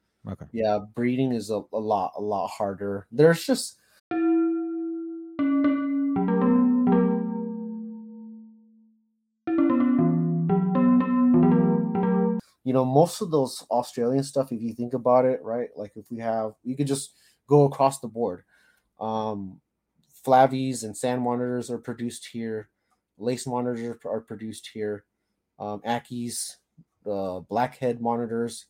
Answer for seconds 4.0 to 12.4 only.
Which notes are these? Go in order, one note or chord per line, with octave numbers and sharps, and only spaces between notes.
E4
C#4
C#4
F#3
A3
B3
F#3
A3
E4
C#4
B3
C#4
E3
F#3
B3
B3
E3
F#3
A3
F#3
A3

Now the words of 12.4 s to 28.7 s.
you know most of those Australian stuff. If you think about it, right? Like if we have, you could just go across the board. Um, Flavies and sand monitors are produced here. Lace monitors are produced here. Um, Ackies, uh, blackhead monitors,